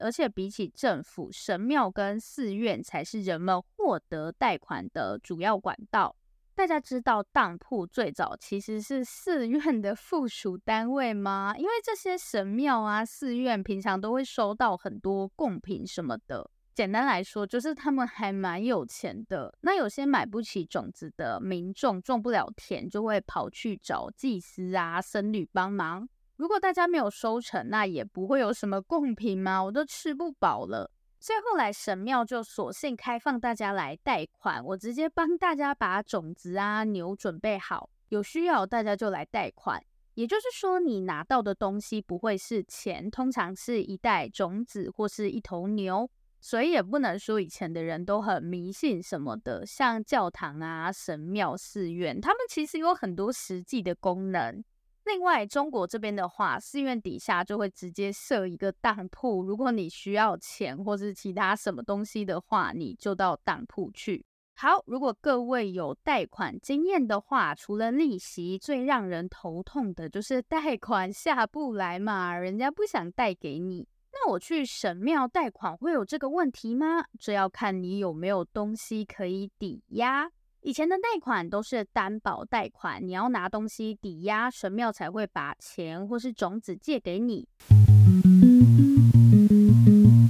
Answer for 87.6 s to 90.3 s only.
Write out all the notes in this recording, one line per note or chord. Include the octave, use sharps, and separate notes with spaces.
G#2
G#2
F#3
F#3
B3
A#2
C#4
A#2
A#2
G#3
G#3
A#2
G#3
A#2